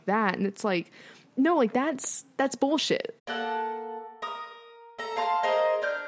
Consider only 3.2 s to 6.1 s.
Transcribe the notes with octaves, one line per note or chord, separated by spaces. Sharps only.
A#3 A4 F#5 A5
A#4 D#6
A4 A#5
F5 A5 C6 F6
G#4 A#4 C5 D#5
D4 F6 G6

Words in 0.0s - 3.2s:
that and it's like no, like that's that's bullshit.